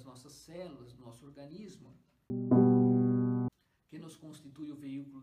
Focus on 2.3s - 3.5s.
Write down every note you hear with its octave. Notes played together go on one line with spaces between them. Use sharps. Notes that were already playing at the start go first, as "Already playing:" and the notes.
Already playing: B2 G3
B2 G3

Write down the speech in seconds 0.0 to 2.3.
nossas células, do nosso organismo,